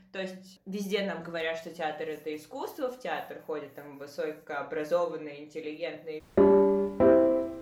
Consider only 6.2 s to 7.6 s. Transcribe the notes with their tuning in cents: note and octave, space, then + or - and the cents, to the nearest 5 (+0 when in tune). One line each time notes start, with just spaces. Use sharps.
G3 +20 D4 -35
C4 -10 E4 +0 G4 +0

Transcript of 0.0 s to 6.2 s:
То есть везде нам говорят, что театр это искусство, в театр ходят там высокообразованные, интеллигентные